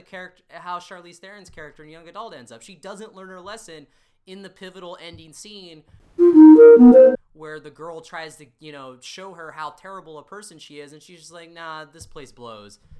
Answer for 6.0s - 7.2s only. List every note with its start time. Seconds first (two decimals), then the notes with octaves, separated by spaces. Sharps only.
6.19 F4
6.34 D#4
6.57 A#4
6.78 B3
6.93 C5